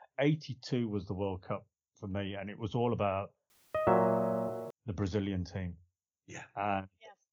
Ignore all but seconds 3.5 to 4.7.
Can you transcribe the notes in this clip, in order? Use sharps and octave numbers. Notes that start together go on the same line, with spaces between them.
D#5
A#2 F#3 E5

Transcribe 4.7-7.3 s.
the Brazilian team. Yeah. And Yes.